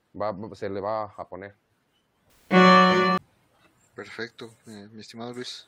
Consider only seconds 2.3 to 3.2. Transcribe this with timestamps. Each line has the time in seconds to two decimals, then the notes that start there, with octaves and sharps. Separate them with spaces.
2.52 F#3 D5